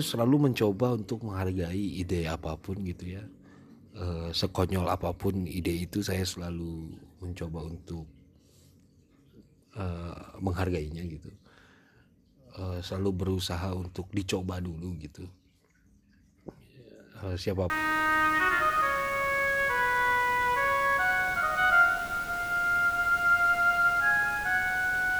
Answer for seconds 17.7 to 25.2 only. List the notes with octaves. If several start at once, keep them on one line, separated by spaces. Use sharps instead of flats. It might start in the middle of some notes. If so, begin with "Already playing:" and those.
Already playing: D#4
F#4
F4
D#5
D#5
C#5
B4
C#5
F#5
F5
D#5
F#5
F5
F5
G#5
F#5